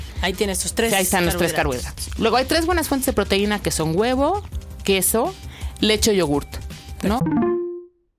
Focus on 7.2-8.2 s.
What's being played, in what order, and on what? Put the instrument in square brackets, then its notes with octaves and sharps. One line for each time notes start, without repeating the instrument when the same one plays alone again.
[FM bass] E3
D#4
D4
A#3
F4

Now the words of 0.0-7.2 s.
Ahí tienes tus tres. Ahí están los tres carbohidratos. Luego hay tres buenas fuentes de proteína que son huevo, queso, leche o yogurt. ¿no?